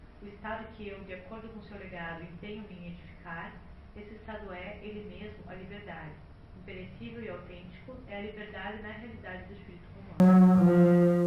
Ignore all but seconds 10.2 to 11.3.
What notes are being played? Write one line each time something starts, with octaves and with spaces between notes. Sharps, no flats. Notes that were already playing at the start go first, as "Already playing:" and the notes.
Already playing: F#3
F3